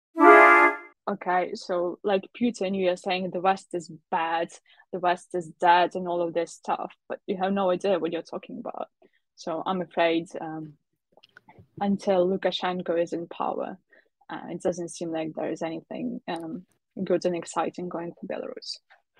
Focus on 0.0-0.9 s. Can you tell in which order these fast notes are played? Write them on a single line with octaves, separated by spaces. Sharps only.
E4 D4 F4 G#4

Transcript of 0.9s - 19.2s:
okay, so like Putin, you are saying the West is bad, the West is dead, and all of this stuff, but you have no idea what you're talking about. So I'm afraid um, until Lukashenko is in power, uh, it doesn't seem like there is anything um, good and exciting going for Belarus.